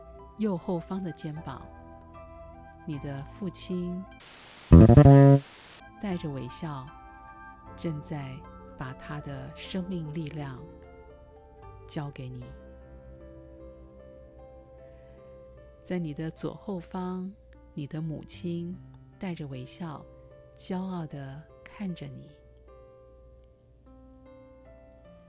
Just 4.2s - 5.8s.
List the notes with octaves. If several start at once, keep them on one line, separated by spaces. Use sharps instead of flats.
E2
A2
A#2
D3
C#3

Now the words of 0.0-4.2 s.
右后方的肩膀。你的父亲